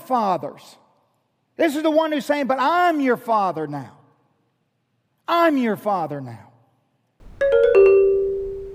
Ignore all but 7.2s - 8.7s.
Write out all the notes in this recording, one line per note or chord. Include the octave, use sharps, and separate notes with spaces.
C#5
A#4
B4
G4
G4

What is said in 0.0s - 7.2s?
fathers. This is the one who's saying, But I'm your father now. I'm your father now.